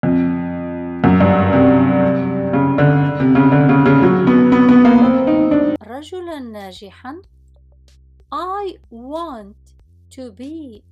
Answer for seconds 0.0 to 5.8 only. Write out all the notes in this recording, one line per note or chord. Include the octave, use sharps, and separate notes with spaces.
F2
F#2
G2
C3
C#3
D3
C3
C#3
D3
C#3
C#3
F#3
B3
B3
B3
A#3
C4
D#4
D4